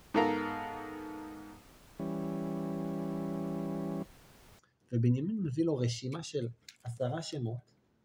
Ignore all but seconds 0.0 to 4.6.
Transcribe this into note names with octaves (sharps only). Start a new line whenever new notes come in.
G#2 B3 A4 A#4 F5 A#5
E3 G3 C#4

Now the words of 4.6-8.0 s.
ובנימין מביא לו רשימה של עשרה שמות,